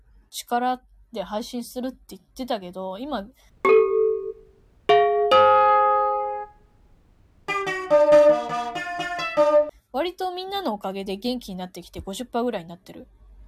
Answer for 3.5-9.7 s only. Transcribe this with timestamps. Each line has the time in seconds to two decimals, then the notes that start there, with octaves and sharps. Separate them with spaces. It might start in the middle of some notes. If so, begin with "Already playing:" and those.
3.65 G4 A4
4.89 G#4 F5
5.31 G#4 C5
7.48 G4
7.67 F#4
7.90 D4
8.12 D4
8.29 A#3
8.49 A#3
8.75 F4
8.99 F4
9.19 E5
9.37 D4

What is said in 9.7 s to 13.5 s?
割とみんなのおかげで元気になってきて50%ぐらいになってる。